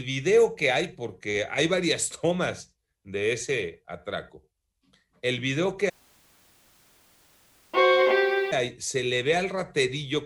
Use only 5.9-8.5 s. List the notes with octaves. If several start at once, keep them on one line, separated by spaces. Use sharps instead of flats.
F#4 C5
G4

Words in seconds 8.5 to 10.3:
hay, se le ve al raterillo